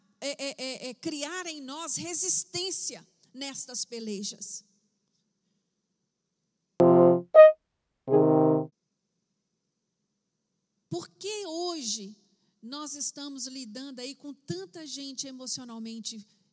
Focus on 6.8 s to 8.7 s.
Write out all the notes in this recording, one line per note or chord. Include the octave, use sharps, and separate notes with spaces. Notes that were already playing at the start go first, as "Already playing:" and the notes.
Already playing: C3 F3
D#5
C3 D#3 G#4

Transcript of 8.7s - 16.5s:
Por que hoje nós estamos lidando aí com tanta gente emocionalmente